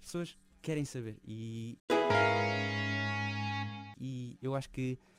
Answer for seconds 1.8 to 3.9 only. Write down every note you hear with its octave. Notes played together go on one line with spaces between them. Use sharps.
E4 G#4 B4
G#2 C#4 A#4 F5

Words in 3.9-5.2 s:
e eu acho que